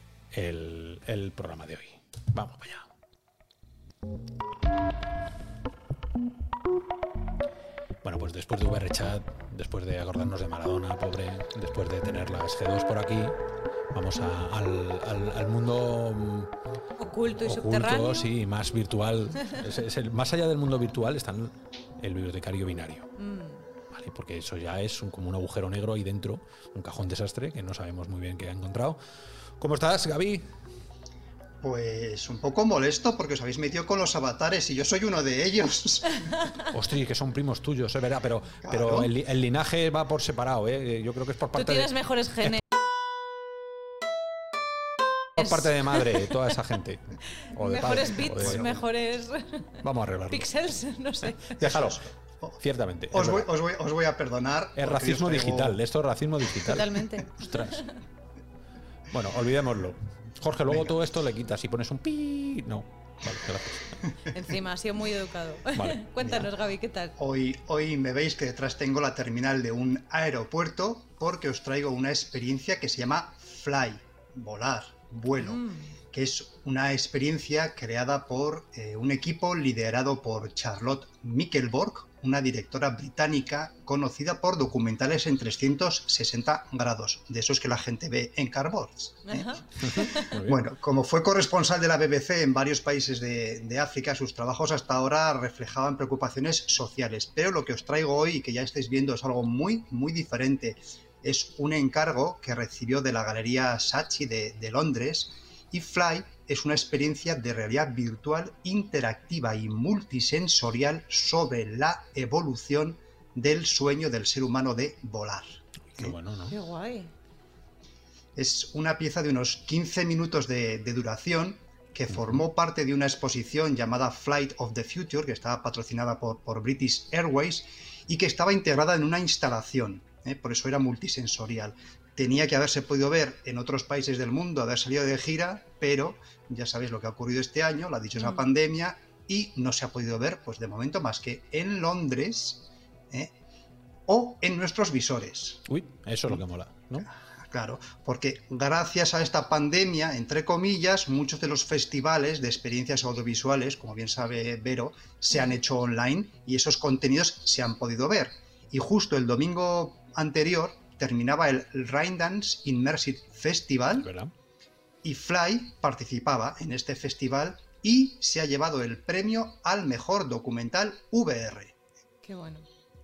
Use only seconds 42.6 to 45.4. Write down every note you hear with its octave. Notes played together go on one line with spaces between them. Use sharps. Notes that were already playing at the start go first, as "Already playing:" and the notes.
B4
E5
D5
C5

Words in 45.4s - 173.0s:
Es por parte de madre, toda esa gente. mejores bits, mejores. Vamos a arreglarlo. Pixels, no sé. Déjalo. Ciertamente. Os voy, os, voy, os voy, a perdonar. Es racismo digital, esto es racismo digital. Totalmente. Ostras. Bueno, olvidémoslo. Jorge, luego todo esto le quitas y pones un pi. No. Vale, gracias. Encima, ha sido muy educado. Cuéntanos, Gaby, ¿qué tal? Hoy, hoy me veis que detrás tengo la terminal de un aeropuerto porque os traigo una experiencia que se llama Fly, volar, vuelo. Mm. Que es una experiencia creada por eh, un equipo liderado por Charlotte Mickelborg, una directora británica conocida por documentales en 360 grados, de esos que la gente ve en Carboards. ¿eh? bueno, como fue corresponsal de la BBC en varios países de, África, sus trabajos hasta ahora reflejaban preocupaciones sociales, pero lo que os traigo hoy y que ya estáis viendo es algo muy, muy diferente. Es un encargo que recibió de la Galería Sachi de, de Londres y Fly es una experiencia de realidad virtual interactiva y multisensorial sobre la evolución del sueño del ser humano de volar. Qué bueno, ¿no? Qué guay. Es una pieza de unos 15 minutos de, duración que formó parte de una exposición llamada Flight of the Future, que estaba patrocinada por, por British Airways y que estaba integrada en una instalación. ¿eh? por eso era multisensorial tenía que haberse podido ver en otros países del mundo, haber salido de gira, pero ya sabéis lo que ha ocurrido este año, la dichosa mm. pandemia, y no se ha podido ver, pues de momento, más que en Londres ¿eh? o en nuestros visores. Uy, eso es lo que mola, ¿no? Claro, porque gracias a esta pandemia, entre comillas, muchos de los festivales de experiencias audiovisuales, como bien sabe Vero, se han hecho online y esos contenidos se han podido ver. Y justo el domingo anterior terminaba el Dance Immersive Festival y Fly participaba en este festival y se ha llevado el premio al mejor documental VR. Qué bueno.